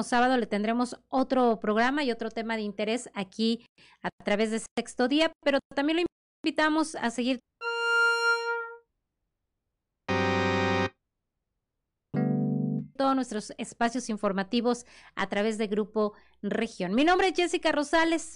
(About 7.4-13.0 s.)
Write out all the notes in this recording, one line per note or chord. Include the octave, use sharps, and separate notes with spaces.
A#4 F6
G2 F#3 C4 G4 A#5 D#6
D3 G3 A3 B3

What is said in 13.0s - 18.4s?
todos nuestros espacios informativos a través de Grupo Región. Mi nombre es Jessica Rosales.